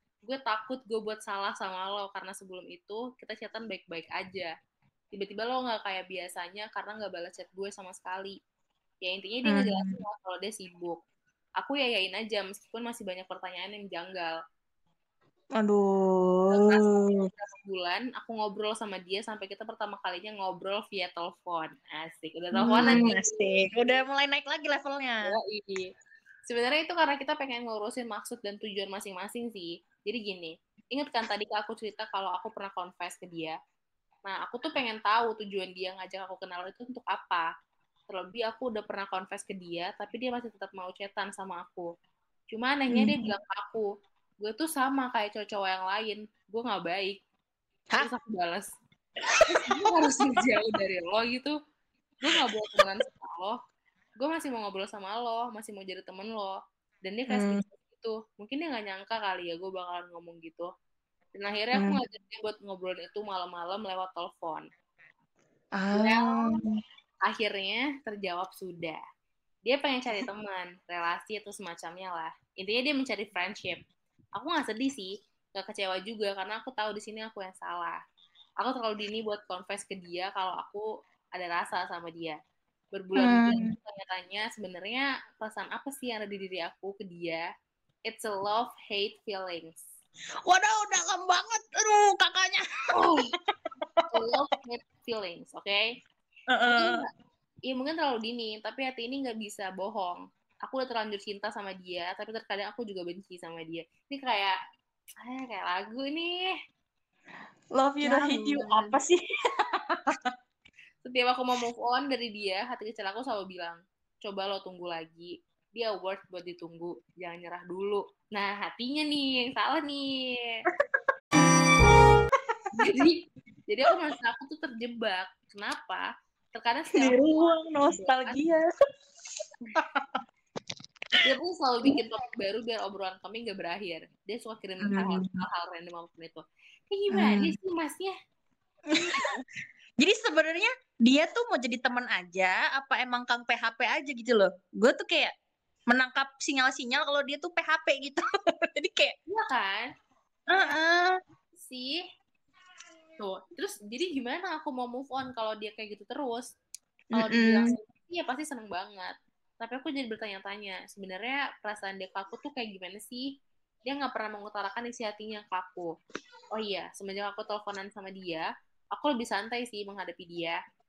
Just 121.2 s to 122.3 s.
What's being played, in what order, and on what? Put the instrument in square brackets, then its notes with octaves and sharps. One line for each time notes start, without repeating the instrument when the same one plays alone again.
[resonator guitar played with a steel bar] E3 C4 D4 [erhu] D6
[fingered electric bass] C2 [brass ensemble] G#4 A#4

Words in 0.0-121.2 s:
gue takut gue buat salah sama lo, karena sebelum itu kita chatan baik-baik aja. Tiba-tiba lo nggak kayak biasanya karena nggak balas chat gue sama sekali. Ya intinya dia Hmm. ngejelasin kalau dia sibuk. Aku yayain aja meskipun masih banyak pertanyaan yang janggal. Aduh. beberapa bulan aku ngobrol sama dia sampai kita pertama kalinya ngobrol via telepon asik udah teleponan Hmm, asik. Udah mulai naik lagi levelnya. Yoi. sebenarnya itu karena kita pengen ngurusin maksud dan tujuan masing-masing sih jadi gini ingat kan tadi aku cerita kalau aku pernah confess ke dia nah aku tuh pengen tahu tujuan dia ngajak aku kenal itu untuk apa terlebih aku udah pernah confess ke dia tapi dia masih tetap mau chatan sama aku cuma anehnya dia bilang ke aku gue tuh sama kayak cowok-cowok yang lain gue nggak baik Hah? terus aku balas gue harus jauh dari lo gitu gue nggak boleh temenan sama lo gue masih mau ngobrol sama lo masih mau jadi temen lo dan dia kayak Hmm. gitu mungkin dia nggak nyangka kali ya gue bakalan ngomong gitu dan akhirnya aku Hmm. ngajak dia buat ngobrolin itu malam-malam lewat telepon Ah. akhirnya terjawab sudah. Dia pengen cari teman, relasi atau semacamnya lah. Intinya dia mencari friendship. Aku nggak sedih sih, nggak kecewa juga karena aku tahu di sini aku yang salah. Aku terlalu dini buat confess ke dia kalau aku ada rasa sama dia. Berbulan-bulan Hmm. tanya-tanya sebenarnya perasaan apa sih yang ada di diri aku ke dia. It's a love hate feelings. Waduh, dalam banget. Aduh, kakaknya. Oh, love hate feelings, oke? Heeh. Iya mungkin terlalu dini, tapi hati ini nggak bisa bohong. Aku udah terlanjur cinta sama dia, tapi terkadang aku juga benci sama dia. Ini kayak, eh kayak lagu nih. Love you, Jangan. hate you. Apa sih? Setiap aku mau move on dari dia, hati kecil aku selalu bilang, coba lo tunggu lagi. Dia worth buat ditunggu, jangan nyerah dulu. Nah hatinya nih yang salah nih.